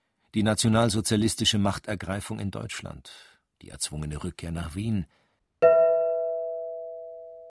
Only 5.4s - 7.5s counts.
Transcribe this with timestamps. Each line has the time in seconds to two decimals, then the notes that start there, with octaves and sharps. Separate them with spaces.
5.62 B4 E5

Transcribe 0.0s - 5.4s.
die nationalsozialistische Machtergreifung in Deutschland, die erzwungene Rückkehr nach Wien,